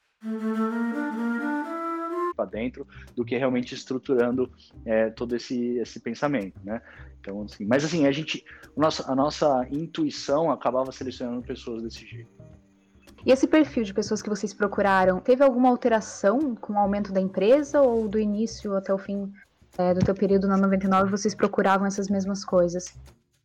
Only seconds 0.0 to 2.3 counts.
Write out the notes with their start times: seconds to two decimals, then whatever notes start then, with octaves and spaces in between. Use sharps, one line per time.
0.22 A3
0.38 A3
0.54 A3
0.69 A#3
0.93 D4
1.11 A3
1.16 A#3
1.40 D4
1.63 E4
2.10 F4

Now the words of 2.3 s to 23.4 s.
para dentro do que realmente estruturando é, todo esse, esse pensamento. Né? Então, assim, mas assim, a gente, a nossa, a nossa intuição acabava selecionando pessoas desse jeito. E esse perfil de pessoas que vocês procuraram, teve alguma alteração com o aumento da empresa ou do início até o fim é, do teu período na 99 vocês procuravam essas mesmas coisas?